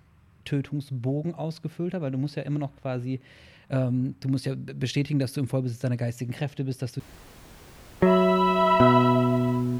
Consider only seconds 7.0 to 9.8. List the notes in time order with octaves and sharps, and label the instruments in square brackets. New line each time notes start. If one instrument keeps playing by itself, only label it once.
[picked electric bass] F#3 [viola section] E5 B5
[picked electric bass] B2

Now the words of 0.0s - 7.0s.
Selbsttötungsbogen ausgefüllt hat, weil du musst ja immer noch quasi, ähm, du musst ja bestätigen, dass du im Vollbesitz deiner geistigen Kräfte bist, dass du